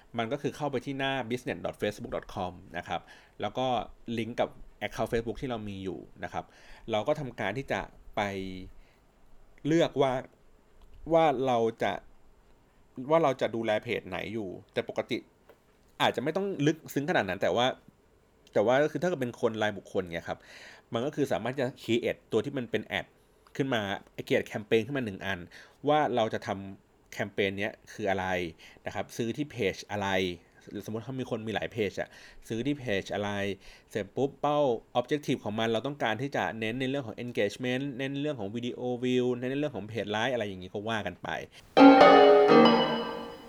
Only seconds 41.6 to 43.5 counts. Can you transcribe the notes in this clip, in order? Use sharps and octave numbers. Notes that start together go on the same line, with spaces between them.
C#4 C5 G5
G#4 A#4 D5 F#5
D#3 A#3 C5
B5